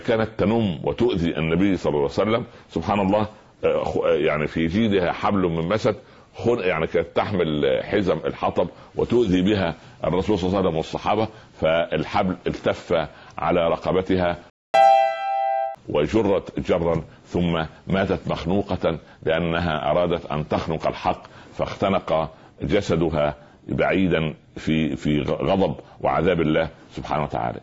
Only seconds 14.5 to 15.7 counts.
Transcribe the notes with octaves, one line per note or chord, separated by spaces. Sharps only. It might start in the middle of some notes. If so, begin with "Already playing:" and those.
E5 G5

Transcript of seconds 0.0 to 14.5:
كانت تنم وتؤذي النبي صلى الله عليه وسلم سبحان الله آه، يعني في جيدها حبل من مسد يعني كانت تحمل حزم الحطب وتؤذي بها الرسول صلى الله عليه وسلم والصحابة فالحبل التف على رقبتها